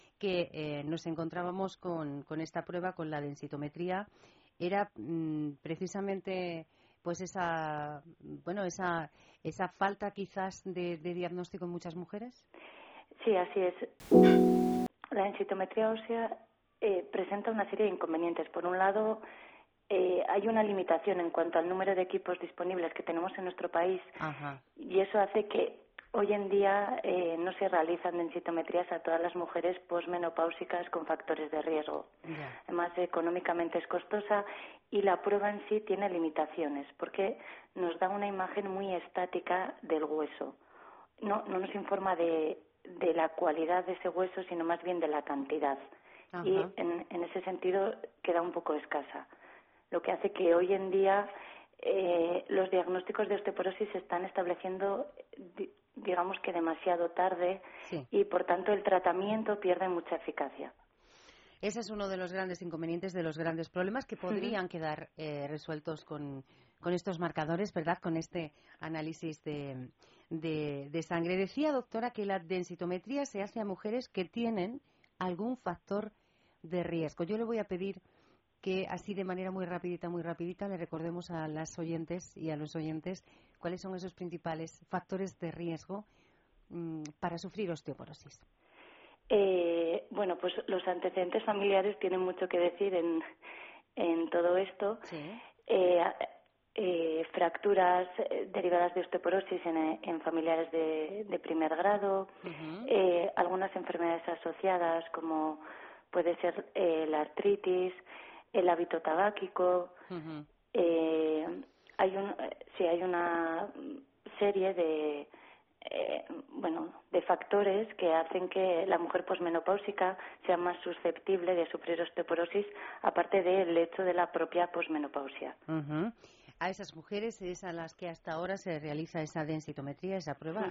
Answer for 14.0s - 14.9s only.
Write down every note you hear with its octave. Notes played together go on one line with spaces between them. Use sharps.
F#3 B3 E4 G#4